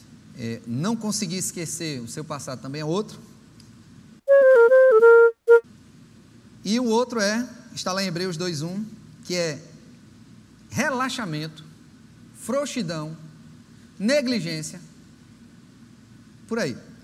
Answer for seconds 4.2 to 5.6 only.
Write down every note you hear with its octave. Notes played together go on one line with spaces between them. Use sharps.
C#5
C5
A#4
C5
A4
A#4
A#4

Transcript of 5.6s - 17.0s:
E o outro é, está lá em Hebreus 2,1, que é relaxamento, frouxidão, negligência. Por aí.